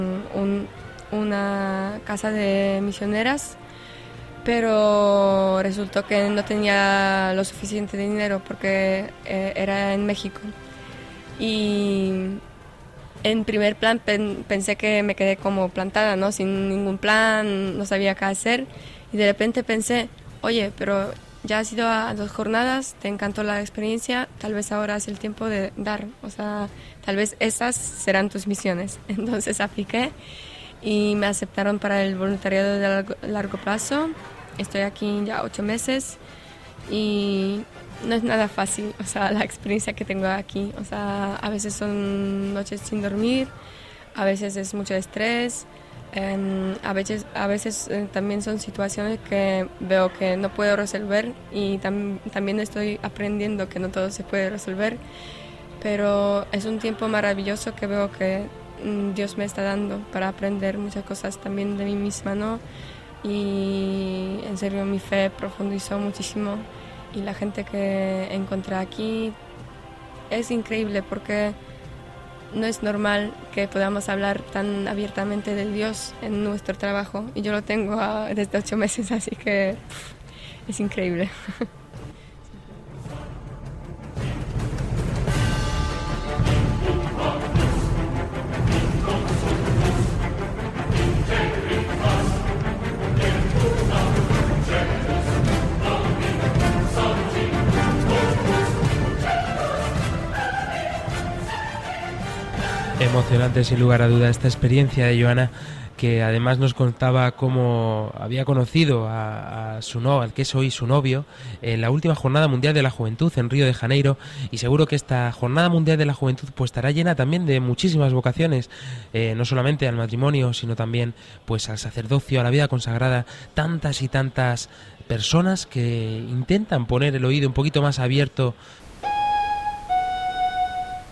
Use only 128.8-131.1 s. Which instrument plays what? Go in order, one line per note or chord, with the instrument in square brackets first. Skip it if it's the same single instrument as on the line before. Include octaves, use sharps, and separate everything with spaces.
[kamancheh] G#5
F#5